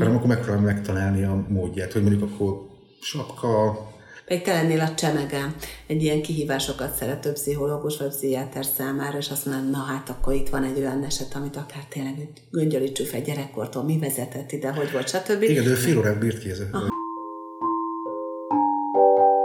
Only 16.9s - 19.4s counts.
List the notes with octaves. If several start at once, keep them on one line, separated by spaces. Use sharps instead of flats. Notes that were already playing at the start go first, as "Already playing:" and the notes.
Already playing: E4 A#5 C6
G#4 C5
E4 A#5 C6
G#4 C5
D4 G#5 A#5
G4 B4 D5 G5
G5